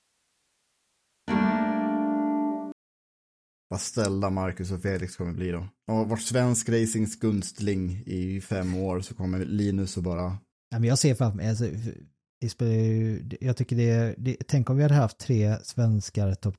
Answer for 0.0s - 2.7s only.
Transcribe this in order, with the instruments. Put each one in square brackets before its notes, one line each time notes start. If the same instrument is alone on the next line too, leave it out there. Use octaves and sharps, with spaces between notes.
[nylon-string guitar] G3 A3 A#3 D4